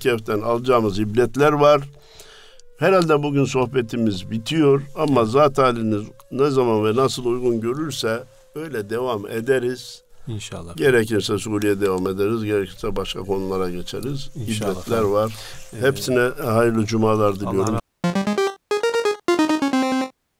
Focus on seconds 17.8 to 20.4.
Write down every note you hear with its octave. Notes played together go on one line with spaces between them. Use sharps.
F3
G3
G#3
G4
G#4
A#4
A#4
G#4
F4
D#4
D#4
C#4
C4